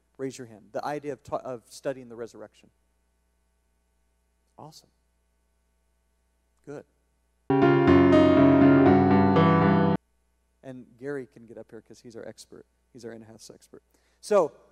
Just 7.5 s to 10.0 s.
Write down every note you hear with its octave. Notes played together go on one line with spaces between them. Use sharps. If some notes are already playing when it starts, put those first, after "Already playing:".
Already playing: C#3 G4
C#3 F4
F#2 F4
F#3 D#4
C#3 E4
C#3 F4
G4
G2 F#4
G2
E3
G2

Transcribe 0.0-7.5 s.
Raise your hand. The idea of, ta- of studying the resurrection. Awesome. Good.